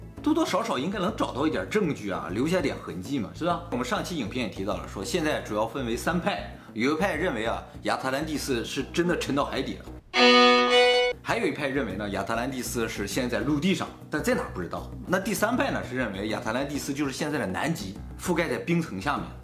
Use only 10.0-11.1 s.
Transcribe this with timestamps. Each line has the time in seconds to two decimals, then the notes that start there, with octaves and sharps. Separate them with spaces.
10.14 B3 F#4
10.69 B4 F#5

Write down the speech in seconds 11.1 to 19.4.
还有一派认为呢，亚特兰蒂斯是现在在陆地上，但在哪不知道。那第三派呢是认为亚特兰蒂斯就是现在的南极，覆盖在冰层下面。